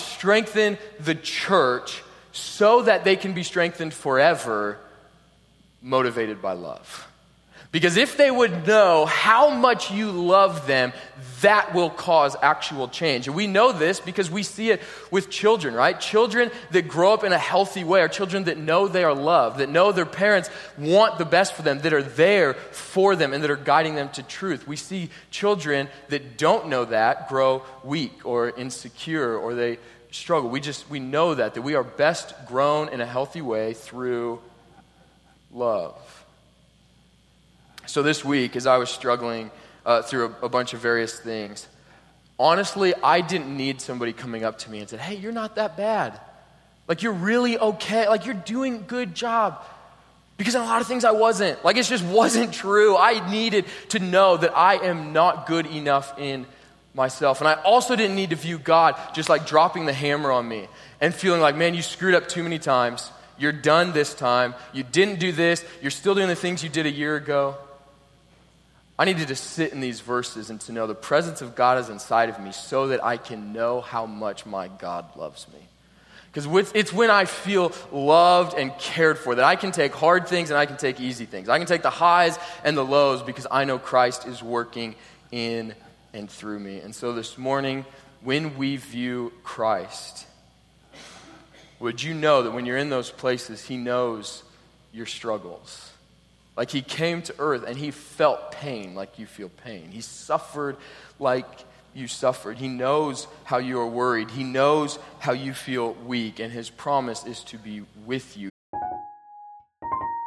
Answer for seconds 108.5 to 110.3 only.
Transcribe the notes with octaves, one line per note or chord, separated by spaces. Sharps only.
G#5
F#5
G#5
A#5
C6
A#5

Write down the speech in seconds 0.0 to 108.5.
strengthen the church so that they can be strengthened forever, motivated by love. Because if they would know how much you love them, that will cause actual change. And we know this because we see it with children, right? Children that grow up in a healthy way are children that know they are loved, that know their parents want the best for them, that are there for them, and that are guiding them to truth. We see children that don't know that grow weak or insecure or they struggle. We just, we know that, that we are best grown in a healthy way through love. So this week, as I was struggling uh, through a, a bunch of various things, honestly, I didn't need somebody coming up to me and said, hey, you're not that bad. Like, you're really okay. Like, you're doing good job. Because in a lot of things I wasn't. Like, it just wasn't true. I needed to know that I am not good enough in myself. And I also didn't need to view God just like dropping the hammer on me and feeling like, man, you screwed up too many times. You're done this time. You didn't do this. You're still doing the things you did a year ago. I needed to sit in these verses and to know the presence of God is inside of me so that I can know how much my God loves me. Because it's when I feel loved and cared for that I can take hard things and I can take easy things. I can take the highs and the lows because I know Christ is working in and through me. And so this morning, when we view Christ, would you know that when you're in those places, He knows your struggles? Like He came to earth and He felt pain like you feel pain. He suffered like you suffered. He knows how you are worried. He knows how you feel weak, and His promise is to be with you.